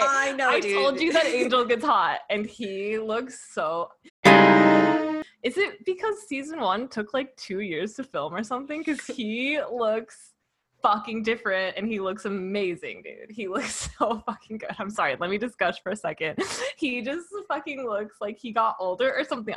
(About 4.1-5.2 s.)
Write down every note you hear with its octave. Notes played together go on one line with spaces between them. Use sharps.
C#3 G3 G#3 D#4 E4 A4 F5 G#5